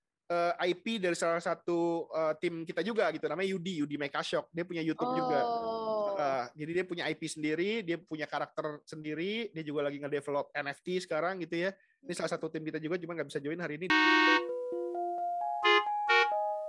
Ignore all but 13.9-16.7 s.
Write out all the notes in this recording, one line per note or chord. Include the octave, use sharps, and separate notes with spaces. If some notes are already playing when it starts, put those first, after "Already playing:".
Already playing: D#4 F#4
F4
B4
B4
F4
F5
F5
G#5
F4 G#4 G#5
G#5
F#4 A#4 G#5
D#5